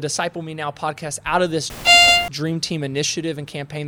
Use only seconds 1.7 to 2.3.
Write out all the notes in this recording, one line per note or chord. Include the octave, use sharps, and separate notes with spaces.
F5